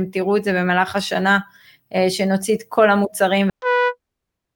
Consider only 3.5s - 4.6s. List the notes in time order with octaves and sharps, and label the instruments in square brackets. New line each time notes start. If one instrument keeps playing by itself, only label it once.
[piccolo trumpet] B4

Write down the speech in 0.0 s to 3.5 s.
תראו את זה במהלך השנה, אה, שנוציא את כל המוצרים.